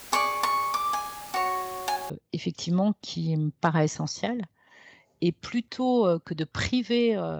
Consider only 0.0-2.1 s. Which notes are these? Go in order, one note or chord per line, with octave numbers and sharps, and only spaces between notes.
G#4 D5 C#6
C#6
D6
G#5
F#4 C#5
G#5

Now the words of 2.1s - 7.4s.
effectivement qui me paraît essentiel. Et plutôt que de priver,